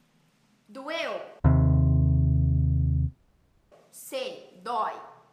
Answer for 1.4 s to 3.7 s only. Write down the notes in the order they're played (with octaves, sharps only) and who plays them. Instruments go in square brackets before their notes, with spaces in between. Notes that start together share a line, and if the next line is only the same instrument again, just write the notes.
[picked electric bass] D#2 C3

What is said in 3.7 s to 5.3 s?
Sei, dói.